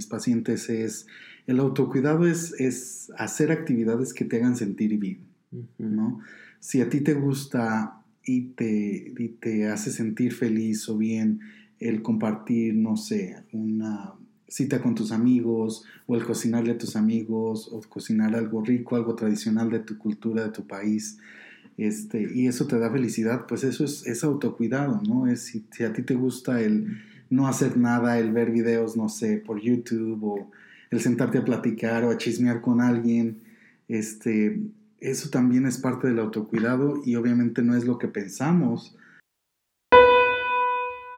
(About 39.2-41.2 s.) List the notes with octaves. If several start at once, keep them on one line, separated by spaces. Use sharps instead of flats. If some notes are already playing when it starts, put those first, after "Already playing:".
B4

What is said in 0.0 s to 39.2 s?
pacientes es, el autocuidado es, es, hacer actividades que te hagan sentir bien, ¿no? Si a ti te gusta y te, te hace sentir feliz o bien el compartir, no sé, una cita con tus amigos o el cocinarle a tus amigos o cocinar algo rico, algo tradicional de tu cultura, de tu país, este, y eso te da felicidad, pues eso es, es autocuidado, ¿no? Es si, a ti te gusta el no hacer nada, el ver videos, no sé, por YouTube o el sentarte a platicar o a chismear con alguien, este, eso también es parte del autocuidado y obviamente no es lo que pensamos